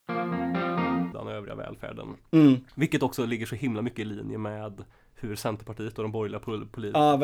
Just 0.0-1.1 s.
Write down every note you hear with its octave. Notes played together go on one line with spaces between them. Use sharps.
F3 A#3
F2 A#3
F3 G3 C4
F2 A#3 D#4